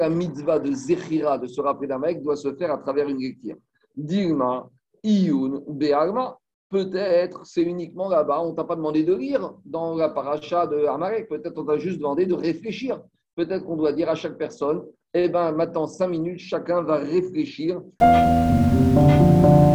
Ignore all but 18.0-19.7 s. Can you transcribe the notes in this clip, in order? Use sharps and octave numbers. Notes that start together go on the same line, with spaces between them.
E2 F5
E2
F#1
C3
D3
F3
D3